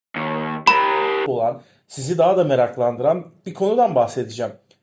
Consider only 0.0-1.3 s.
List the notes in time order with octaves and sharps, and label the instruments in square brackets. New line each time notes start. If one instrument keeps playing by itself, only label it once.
[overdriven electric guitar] D#2
[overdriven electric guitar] G4 A#4 [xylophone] B5